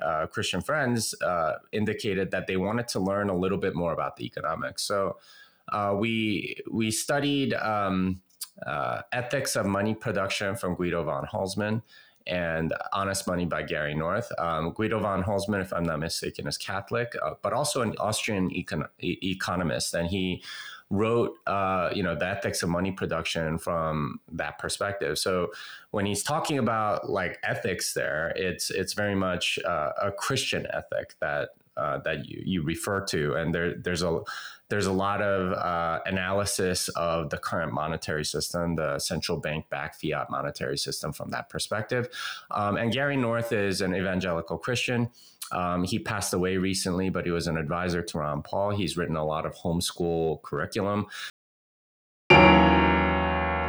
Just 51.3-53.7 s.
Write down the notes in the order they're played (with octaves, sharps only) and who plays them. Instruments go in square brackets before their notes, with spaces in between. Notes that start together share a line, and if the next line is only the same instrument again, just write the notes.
[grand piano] D#2 E3 F#3 C#4 D7 F7